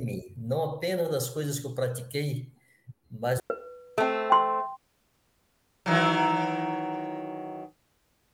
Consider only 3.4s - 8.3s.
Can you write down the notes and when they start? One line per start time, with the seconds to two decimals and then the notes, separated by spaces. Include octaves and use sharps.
3.50 B4
3.98 A3 C4
4.30 G5 C6
5.86 D#3 E3 F#3